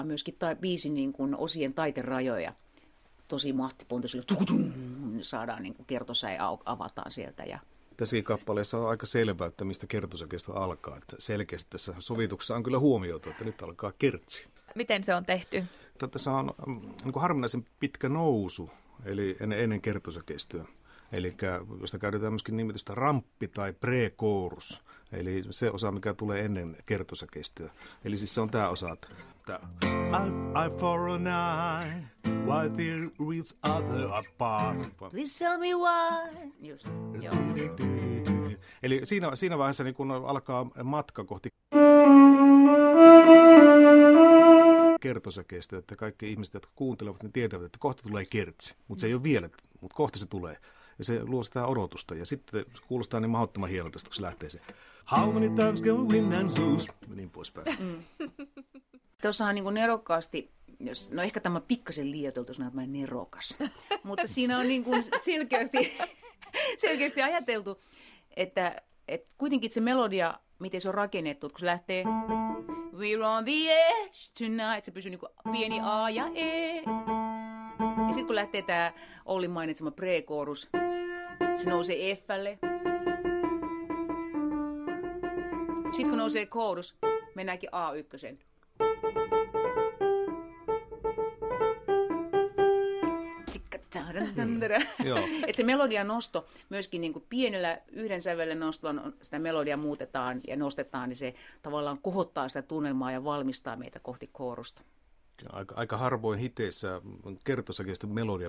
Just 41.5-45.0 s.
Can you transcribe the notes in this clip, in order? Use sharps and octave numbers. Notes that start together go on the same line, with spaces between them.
D4
C#4
C#4
D4
E4
E4
D4
E4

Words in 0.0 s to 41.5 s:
myöskin ta- biisin niin kuin osien taiterajoja. Tosi mahtipontoisilla, saadaan niin kuin kertosäe avataan sieltä ja Tässäkin kappaleessa on aika selvää, että mistä kertosäkeestä alkaa. Että selkeästi tässä sovituksessa on kyllä huomioitu, että nyt alkaa kertsi. Miten se on tehty? Tässä on mm, niin kuin harvinaisen pitkä nousu, eli ennen, ennen kertosäkeistöä. Eli josta käytetään myöskin nimitystä ramppi tai pre-koorus, eli se osa, mikä tulee ennen kertosäkeistöä. Eli siis se on tämä osa, että I, I for an eye, why other apart. Please tell me why. Just, joo. Eli siinä, siinä vaiheessa niin kun alkaa matka kohti